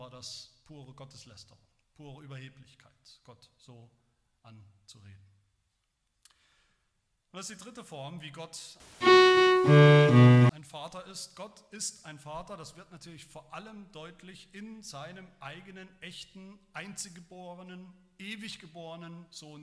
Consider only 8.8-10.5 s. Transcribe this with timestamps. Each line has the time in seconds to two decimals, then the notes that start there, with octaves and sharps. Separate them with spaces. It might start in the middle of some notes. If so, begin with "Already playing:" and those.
9.03 F#4
9.67 D3
10.13 B2